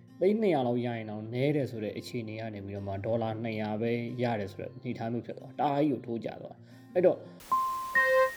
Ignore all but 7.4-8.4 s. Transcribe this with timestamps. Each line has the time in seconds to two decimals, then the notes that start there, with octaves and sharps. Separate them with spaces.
7.52 C6
7.95 C5 A#6